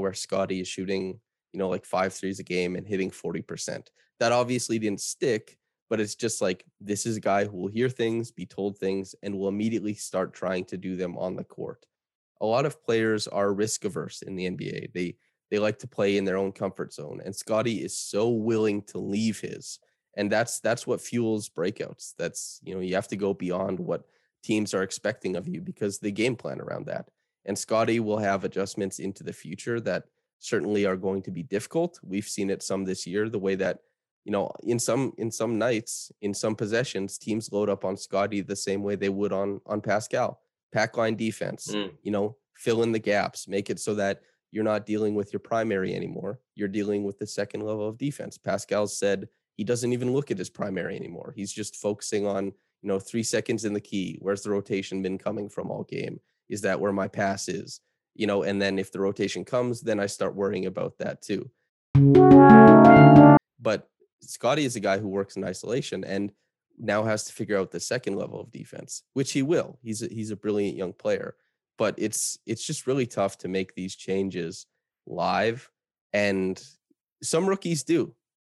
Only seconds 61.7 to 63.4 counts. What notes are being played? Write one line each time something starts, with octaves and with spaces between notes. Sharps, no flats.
C#3
F#4
C#4
A3
D#4
F5
D3
D4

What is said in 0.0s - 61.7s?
where scotty is shooting, you know, like five threes a game and hitting 40%. That obviously didn't stick, but it's just like this is a guy who will hear things, be told things, and will immediately start trying to do them on the court. A lot of players are risk averse in the NBA. They they like to play in their own comfort zone, and Scottie is so willing to leave his, and that's that's what fuels breakouts. That's you know you have to go beyond what teams are expecting of you because they game plan around that. And Scottie will have adjustments into the future that certainly are going to be difficult. We've seen it some this year, the way that you know, in some in some nights, in some possessions, teams load up on Scottie the same way they would on on Pascal. Pack line defense, mm. you know, fill in the gaps, make it so that you're not dealing with your primary anymore. You're dealing with the second level of defense. Pascal said he doesn't even look at his primary anymore. He's just focusing on, you know, three seconds in the key. Where's the rotation been coming from all game? Is that where my pass is? You know, and then if the rotation comes, then I start worrying about that too.